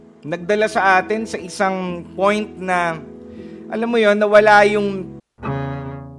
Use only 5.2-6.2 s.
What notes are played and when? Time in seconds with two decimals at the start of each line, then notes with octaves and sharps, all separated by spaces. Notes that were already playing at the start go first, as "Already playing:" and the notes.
5.40 E2 C#3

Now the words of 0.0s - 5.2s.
nagdala sa atin sa isang point na alam mo yon nawala yung